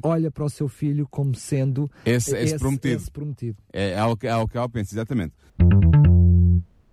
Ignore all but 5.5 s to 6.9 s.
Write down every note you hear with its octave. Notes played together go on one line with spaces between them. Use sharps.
F2
G2
E2
D3
F2